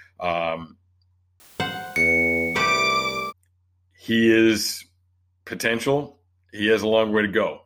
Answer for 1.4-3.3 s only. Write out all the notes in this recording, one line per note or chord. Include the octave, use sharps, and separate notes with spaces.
C5 F#5
E2 C#7
C2 A3 G4 B4 D6 D7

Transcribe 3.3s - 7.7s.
he is potential. He has a long way to go.